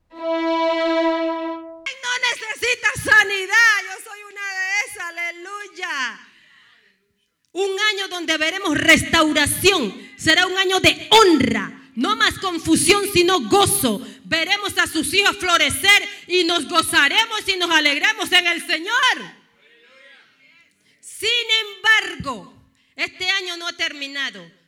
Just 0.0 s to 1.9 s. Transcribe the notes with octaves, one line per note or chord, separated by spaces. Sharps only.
E4